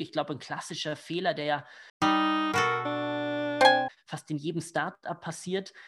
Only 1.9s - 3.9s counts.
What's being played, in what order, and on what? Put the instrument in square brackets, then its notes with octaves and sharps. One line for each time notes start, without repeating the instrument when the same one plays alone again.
[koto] G3 [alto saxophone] D#4
[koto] B2 F#4 A4 [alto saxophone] A#4
[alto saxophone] D4
[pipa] C4 G#5